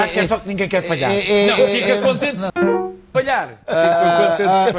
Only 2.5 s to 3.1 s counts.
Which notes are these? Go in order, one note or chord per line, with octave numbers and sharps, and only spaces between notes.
F4
G3
A#4
F#4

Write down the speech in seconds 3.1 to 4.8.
falhar. Fica contente de falhar.